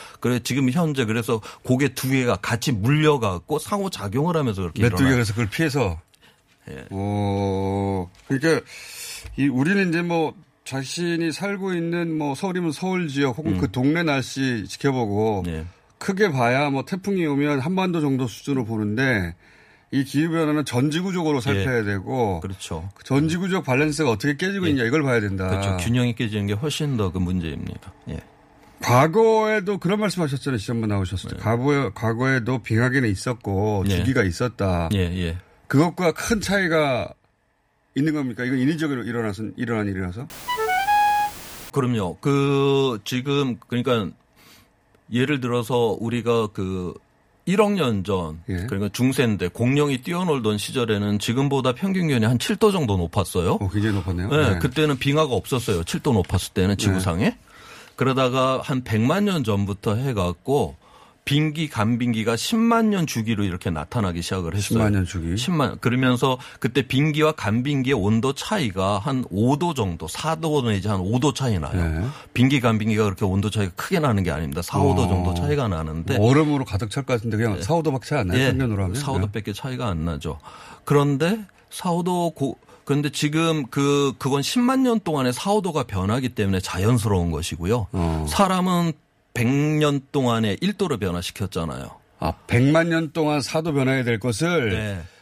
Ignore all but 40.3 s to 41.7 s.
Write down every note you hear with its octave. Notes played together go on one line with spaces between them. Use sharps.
B5
A4
F#5
G5
G#5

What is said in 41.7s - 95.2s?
그럼요. 그 지금 그러니까 예를 들어서 우리가 그 1억 년 전, 예. 그러니까 중세인데 공룡이 뛰어놀던 시절에는 지금보다 평균 기온이 한 7도 정도 높았어요. 어, 굉장히 높았네요. 네, 네. 그때는 빙하가 없었어요. 7도 높았을 때는 지구상에. 그러다가 한 100만 년 전부터 해갖고 빙기 간빙기가 10만 년 주기로 이렇게 나타나기 시작을 했어요. 10만 년 주기. 10만 그러면서 그때 빙기와 간빙기의 온도 차이가 한 5도 정도, 4도 내지 한 5도 차이 나요. 네. 빙기 간빙기가 그렇게 온도 차이가 크게 나는 게 아닙니다. 4, 5도 어. 정도 차이가 나는데 뭐 얼음으로 가득 찰 것 같은데 그냥 4, 5도밖에 차이 안 나요. 예, 평균으로 하면. 4, 5도밖에 차이가 안 나죠. 그런데 4, 5도 고 그런데 지금 그 그건 10만 년 동안에 4, 5도가 변하기 때문에 자연스러운 것이고요. 어. 사람은 100년 동안에 1도로 변화시켰잖아요. 아, 100만 년 동안 4도 변화해야 될 것을 네.